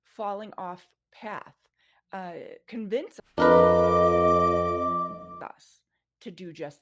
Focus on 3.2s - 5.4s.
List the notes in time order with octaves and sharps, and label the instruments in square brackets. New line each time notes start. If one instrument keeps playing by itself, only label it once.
[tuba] F2 [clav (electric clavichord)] D4 A#4 B4 [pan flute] D#5 [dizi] D6